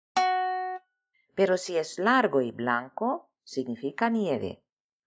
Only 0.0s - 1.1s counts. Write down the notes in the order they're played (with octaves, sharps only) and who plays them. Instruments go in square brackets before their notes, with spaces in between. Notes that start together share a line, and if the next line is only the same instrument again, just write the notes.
[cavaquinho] F#4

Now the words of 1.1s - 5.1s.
pero si es largo y blanco, significa nieve.